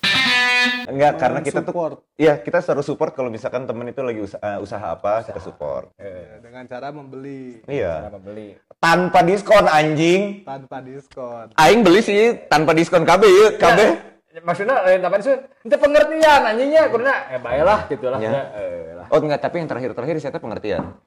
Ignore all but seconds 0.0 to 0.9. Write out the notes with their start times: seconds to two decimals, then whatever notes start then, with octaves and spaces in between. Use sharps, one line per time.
0.04 G3
0.15 C4
0.26 B3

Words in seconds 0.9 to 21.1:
Enggak, Emang karena kita tuh support Iya, kita selalu support kalau misalkan temen itu lagi usaha, eh, usaha apa, kita support. Eh, Ya, dengan cara membeli cara Iya. membeli. Tanpa diskon anjing. tanpa diskon Aing beli sih tanpa diskon KB ya, KB. Maksudnya lain apa sih? Itu pengertian anjingnya, kurna eh baiklah gitu lah. Iya. Ya. Eh, lah. Oh enggak, tapi yang terakhir-terakhir saya pengertian.